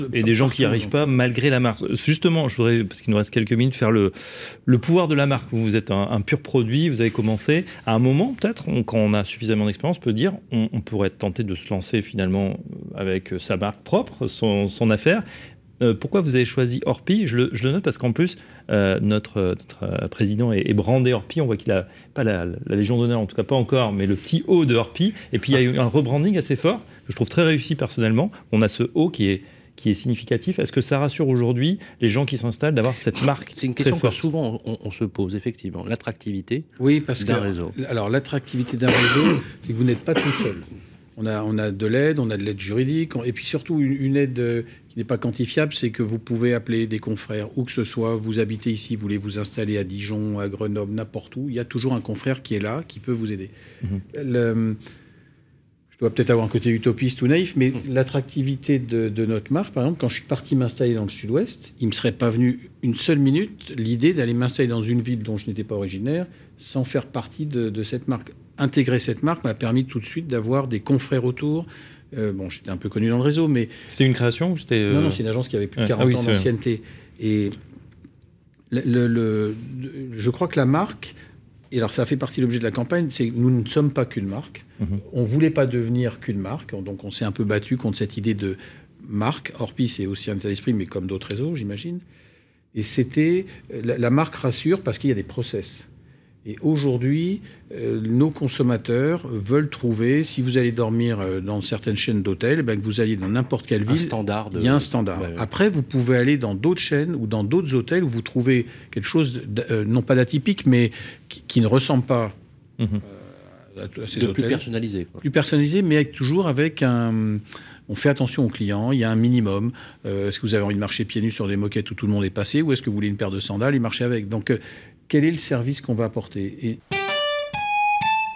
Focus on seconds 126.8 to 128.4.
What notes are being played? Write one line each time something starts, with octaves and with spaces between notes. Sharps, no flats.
G4
D5
G#5
A5